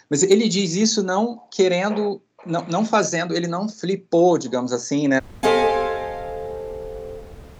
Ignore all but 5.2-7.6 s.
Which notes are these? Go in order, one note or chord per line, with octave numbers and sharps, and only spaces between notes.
G4 A4 C5 D#5 F5 G#5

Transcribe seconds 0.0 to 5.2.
mas ele diz isso não querendo, não, não fazendo, ele não flipou, digamos assim, né,